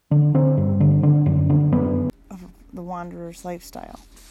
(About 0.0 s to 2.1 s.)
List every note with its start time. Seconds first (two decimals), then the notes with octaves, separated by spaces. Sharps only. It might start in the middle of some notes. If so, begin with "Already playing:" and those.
0.11 D3
0.34 D3 C4
0.57 G2
0.80 D3
1.03 D3
1.26 F#2
1.50 D3
1.72 F#2 B3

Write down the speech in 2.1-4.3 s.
of the wanderer's lifestyle.